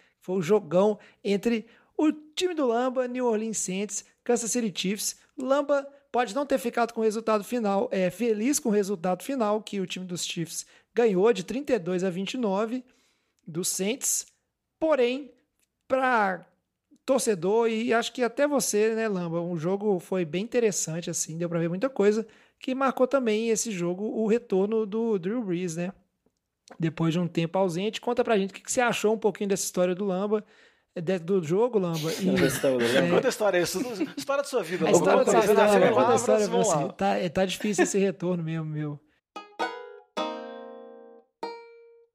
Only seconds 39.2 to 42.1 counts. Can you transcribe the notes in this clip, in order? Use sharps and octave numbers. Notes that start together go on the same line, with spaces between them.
G#4
G#4 A#4 B4 F#5
A#3 C4 D#4
A#4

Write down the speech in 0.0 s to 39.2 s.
Foi o jogão entre o time do Lamba, New Orleans Saints, Kansas City Chiefs. Lamba pode não ter ficado com o resultado final, é feliz com o resultado final, que o time dos Chiefs ganhou de 32 a 29 dos Saints. Porém, para torcedor e acho que até você, né, Lamba, o jogo foi bem interessante assim, deu para ver muita coisa, que marcou também esse jogo o retorno do Drew Brees, né? Depois de um tempo ausente, conta pra gente o que que você achou um pouquinho dessa história do Lamba, do jogo, Lamba. E, Conta a história aí, isso- história da sua vida. a Lamba. história da sua vida, Lamba, conta a história pra você. Tá, é, tá difícil esse retorno mesmo, meu.